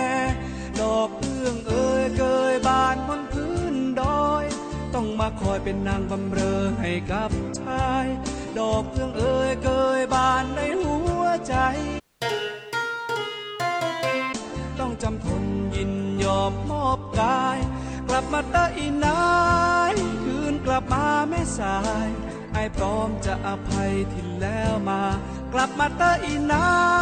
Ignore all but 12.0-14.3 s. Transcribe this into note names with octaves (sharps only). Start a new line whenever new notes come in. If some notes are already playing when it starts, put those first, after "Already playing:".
A#3
G#3
A#4
A#4
G#4
F4
E4
C4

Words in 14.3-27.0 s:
ต้องจำทนยินยอมมอบกายกลับมาเตออีนายคืนกลับมาแม่สายไอ้พร้อมจะอภัยที่แล้วมากลับมาเตออีนา